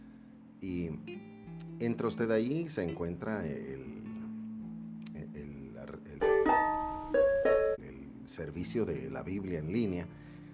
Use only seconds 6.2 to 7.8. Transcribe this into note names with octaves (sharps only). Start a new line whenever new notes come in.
G4 A4 D5
D#4 A5
C#5
A4 C#5 D#5